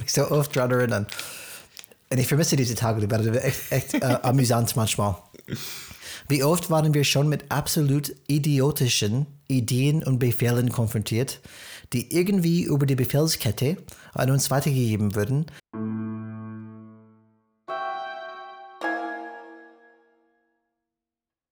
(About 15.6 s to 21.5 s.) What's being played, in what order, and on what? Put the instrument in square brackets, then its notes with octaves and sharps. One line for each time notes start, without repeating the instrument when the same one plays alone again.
[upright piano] A2
[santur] F#4 E5 [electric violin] G5
[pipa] A#3 E4 G#5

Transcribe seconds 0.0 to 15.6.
mich so oft daran erinnern, ich vermisse diese Tage, die werden echt, echt äh, amüsant manchmal. Wie oft waren wir schon mit absolut idiotischen Ideen und Befehlen konfrontiert, die irgendwie über die Befehlskette an uns weitergegeben würden,